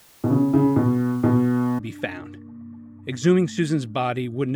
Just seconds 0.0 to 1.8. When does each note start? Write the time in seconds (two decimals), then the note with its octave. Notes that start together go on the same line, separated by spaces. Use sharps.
0.24 B2
0.30 C#3
0.53 C#3
0.76 B2
1.24 B2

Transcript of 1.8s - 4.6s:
be found. Exhuming Susan's body wouldn't